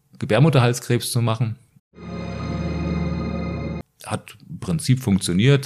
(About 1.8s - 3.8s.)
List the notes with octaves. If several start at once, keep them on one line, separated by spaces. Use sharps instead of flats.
D#2 A2 C#3 F3 D#6 C7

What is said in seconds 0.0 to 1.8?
Gebärmutterhalskrebs zu machen.